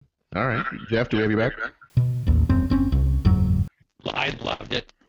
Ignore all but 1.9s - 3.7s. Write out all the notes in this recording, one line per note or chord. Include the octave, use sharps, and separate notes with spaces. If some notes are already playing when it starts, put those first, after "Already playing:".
B2
A1 D#2
E1 F#2 C4
F#1 C4 C#4
C2
F#1 E2 G#2 F#3